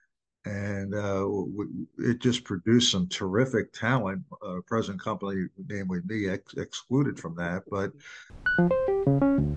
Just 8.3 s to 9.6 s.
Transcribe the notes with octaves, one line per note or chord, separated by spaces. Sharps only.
F#6
F3
C5
G4
C#3
C#4
D2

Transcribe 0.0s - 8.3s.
and uh, w- it just produced some terrific talent. Uh, present company, namely me, ex- excluded from that, but.